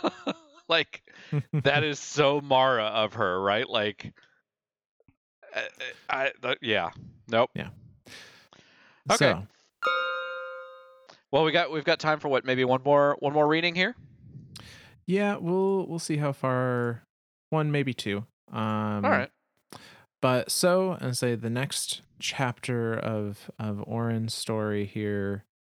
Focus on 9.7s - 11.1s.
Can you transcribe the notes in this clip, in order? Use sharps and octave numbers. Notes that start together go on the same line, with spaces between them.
C5 D#6 F6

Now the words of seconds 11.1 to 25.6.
Well, we got we've got time for what? Maybe one more one more reading here. Yeah, we'll we'll see how far one maybe two. Um All right. But so, and say the next chapter of of Orin's story here